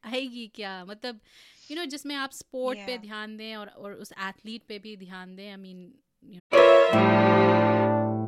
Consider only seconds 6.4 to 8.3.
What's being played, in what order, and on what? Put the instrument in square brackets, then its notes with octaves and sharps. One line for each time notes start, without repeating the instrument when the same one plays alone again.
[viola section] F4 A#4 E5 [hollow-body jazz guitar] B4 D5 [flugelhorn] C#5
[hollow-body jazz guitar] A2 [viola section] F3 G3 [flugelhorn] D4